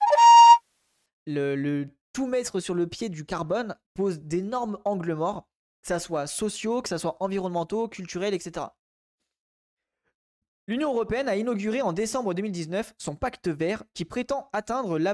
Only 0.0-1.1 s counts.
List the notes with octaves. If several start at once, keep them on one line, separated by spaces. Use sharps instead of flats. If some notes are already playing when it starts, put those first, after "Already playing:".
G#5
A#5
D5
A#5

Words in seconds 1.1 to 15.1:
Le, tout mettre sur le pied du carbone pose d'énormes angles morts, que ça soit sociaux, que ça soit environnementaux, culturels, etc. L'Union européenne a inauguré en décembre 2019 son pacte vert qui prétend atteindre